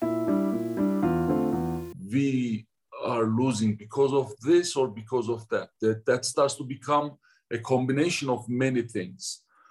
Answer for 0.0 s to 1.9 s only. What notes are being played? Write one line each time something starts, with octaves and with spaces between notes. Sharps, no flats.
A#2 E4
G3 D4
A#2
G3 D4
E2 F4
D3 A3 C4
E2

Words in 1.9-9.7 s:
we are losing because of this or because of that. That that starts to become a combination of many things,